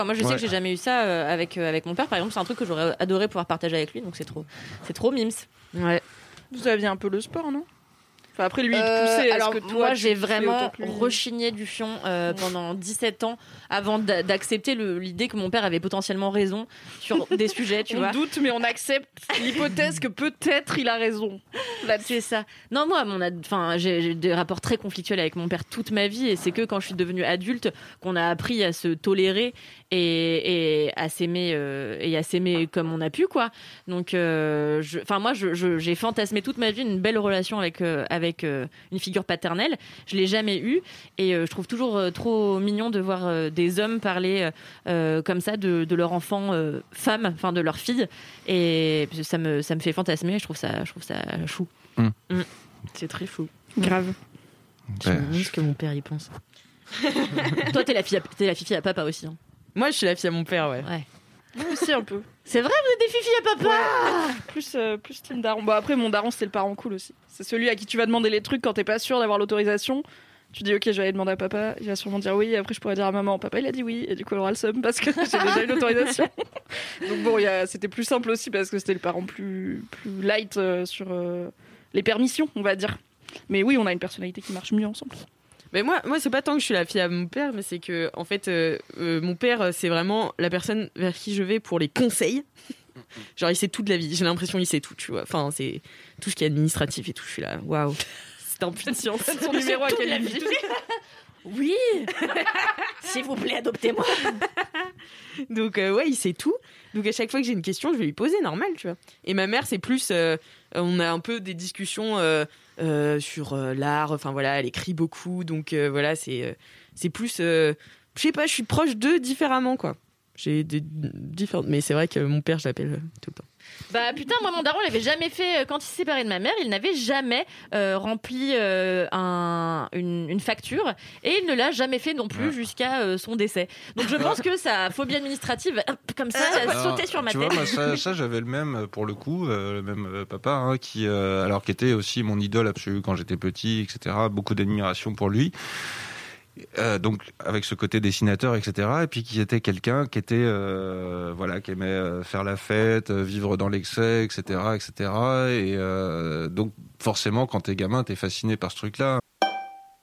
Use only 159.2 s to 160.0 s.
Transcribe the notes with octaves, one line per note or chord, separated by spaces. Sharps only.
G5